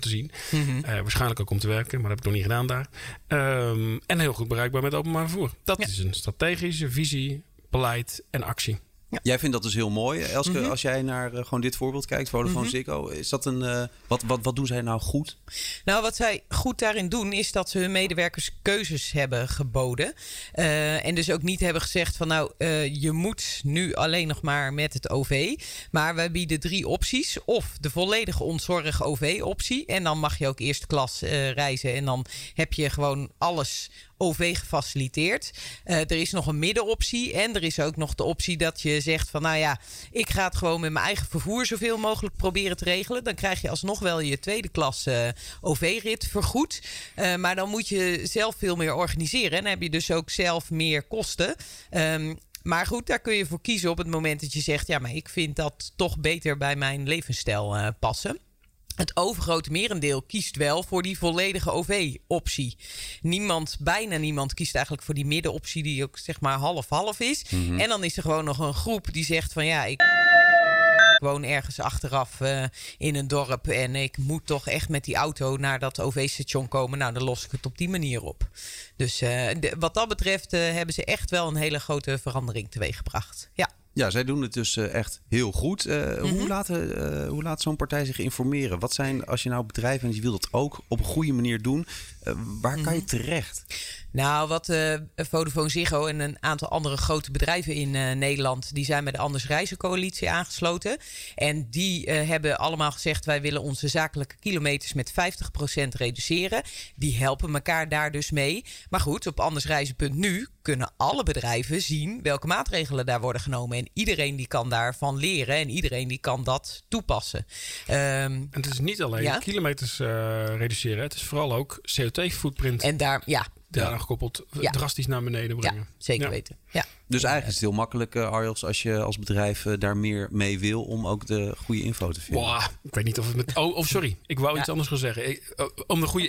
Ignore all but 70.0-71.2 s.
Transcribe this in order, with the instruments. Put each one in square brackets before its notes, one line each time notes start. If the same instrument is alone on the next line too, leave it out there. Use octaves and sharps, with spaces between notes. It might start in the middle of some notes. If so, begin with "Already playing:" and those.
Already playing: [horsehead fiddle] F5 [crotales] A6
[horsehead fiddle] E5
[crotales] G6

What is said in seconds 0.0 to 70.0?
te zien. Mm -hmm. uh, waarschijnlijk ook om te werken, maar dat heb ik nog niet gedaan daar. Um, en heel goed bereikbaar met openbaar vervoer. Dat ja. is een strategische visie, beleid en actie. Ja. Jij vindt dat dus heel mooi. Elske, mm -hmm. als jij naar uh, gewoon dit voorbeeld kijkt, Vodafone mm -hmm. Ziggo, is dat een. Uh, wat, wat, wat doen zij nou goed? Nou, wat zij goed daarin doen, is dat ze hun medewerkers keuzes hebben geboden. Uh, en dus ook niet hebben gezegd van nou, je moet nu alleen nog maar met het OV. Maar wij bieden drie opties. Of de volledige ontzorg OV-optie. En dan mag je ook eerste klas reizen. En dan heb je gewoon alles OV gefaciliteerd. Uh, er is nog een middenoptie. En er is ook nog de optie dat je zegt van nou ja, ik ga het gewoon met mijn eigen vervoer zoveel mogelijk proberen te regelen. Dan krijg je alsnog wel je tweede klas uh, OV-rit vergoed. Uh, maar dan moet je zelf veel meer organiseren. En dan heb je dus ook zelf meer kosten. Um, maar goed, daar kun je voor kiezen op het moment dat je zegt: ja, maar ik vind dat toch beter bij mijn levensstijl uh, passen. Het overgrote merendeel kiest wel voor die volledige OV-optie. Niemand, bijna niemand, kiest eigenlijk voor die middenoptie, die ook zeg maar half-half is. Mm -hmm. En dan is er gewoon nog een groep die zegt: van ja, ik